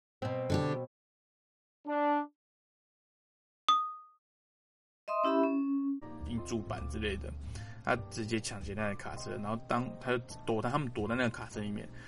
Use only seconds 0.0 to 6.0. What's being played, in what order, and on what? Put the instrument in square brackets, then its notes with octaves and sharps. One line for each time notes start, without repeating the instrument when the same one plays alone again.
[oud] B2 C4
[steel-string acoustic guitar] D3 D4 G4
[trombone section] D4
[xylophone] D#6
[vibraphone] D#5 E5 C6 D#6
C#4 E4 G4 E5 B5
C#4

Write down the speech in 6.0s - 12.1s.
印铸板之类的。他直接抢劫那台卡车，然后当他躲在他们躲在那个卡车里面，